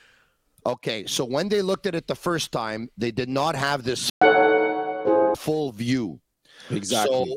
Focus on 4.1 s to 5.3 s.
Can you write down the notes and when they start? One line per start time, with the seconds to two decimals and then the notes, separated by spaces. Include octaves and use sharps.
4.21 D#4 A4 C#5 F#5
5.05 E4 G#4 C5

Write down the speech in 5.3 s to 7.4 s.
full view. Exactly.